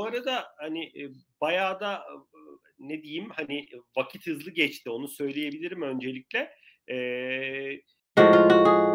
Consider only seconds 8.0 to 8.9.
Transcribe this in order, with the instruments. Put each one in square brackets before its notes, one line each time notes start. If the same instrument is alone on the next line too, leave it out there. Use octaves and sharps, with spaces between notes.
[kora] A2 F3 G#3 F#4
F4
F#4
G#4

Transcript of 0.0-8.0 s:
arada hani e, bayağı da e, ne diyeyim hani vakit hızlı geçti onu söyleyebilirim öncelikle. Ee,